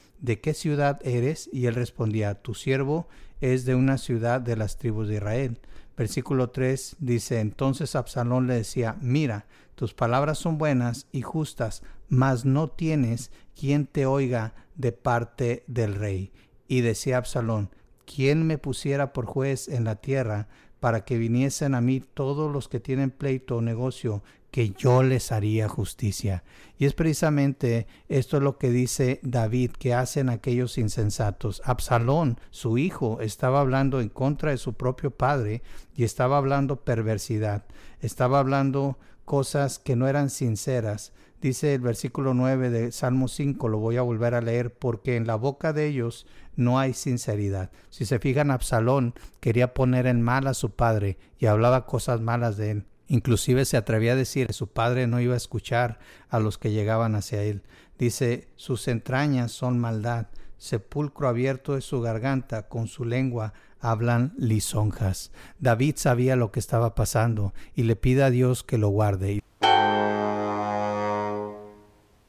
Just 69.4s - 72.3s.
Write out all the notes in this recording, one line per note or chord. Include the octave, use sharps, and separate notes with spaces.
G#2 F#4 A4 G5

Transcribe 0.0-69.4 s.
¿de qué ciudad eres? Y él respondía, tu siervo es de una ciudad de las tribus de Israel. Versículo 3 dice, entonces Absalón le decía, mira, tus palabras son buenas y justas, mas no tienes quien te oiga de parte del rey. Y decía Absalón, ¿quién me pusiera por juez en la tierra para que viniesen a mí todos los que tienen pleito o negocio que yo les haría justicia. Y es precisamente esto lo que dice David que hacen aquellos insensatos. Absalón, su hijo, estaba hablando en contra de su propio padre y estaba hablando perversidad, estaba hablando cosas que no eran sinceras. Dice el versículo 9 de Salmo 5, lo voy a volver a leer, porque en la boca de ellos no hay sinceridad. Si se fijan, Absalón quería poner en mal a su padre y hablaba cosas malas de él. Inclusive se atrevía a decir que su padre no iba a escuchar a los que llegaban hacia él. Dice, sus entrañas son maldad, sepulcro abierto es su garganta, con su lengua hablan lisonjas. David sabía lo que estaba pasando y le pide a Dios que lo guarde y